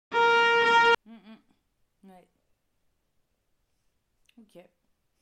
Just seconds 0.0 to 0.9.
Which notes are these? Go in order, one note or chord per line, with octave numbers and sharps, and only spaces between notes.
A#4
A#4